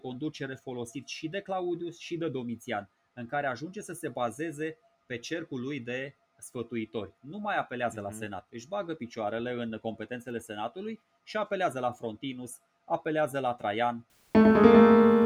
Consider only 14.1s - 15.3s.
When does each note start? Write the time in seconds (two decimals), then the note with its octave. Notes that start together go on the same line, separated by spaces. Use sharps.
14.35 A3
14.45 A3
14.55 G#3
14.64 A#3
14.74 A3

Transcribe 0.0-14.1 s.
conducere folosit și de Claudius și de Domitian, în care ajunge să se bazeze pe cercul lui de sfătuitori. Nu mai apelează uh-huh. la mhm. Senat, își bagă picioarele în competențele Senatului și apelează la Frontinus, apelează la Traian,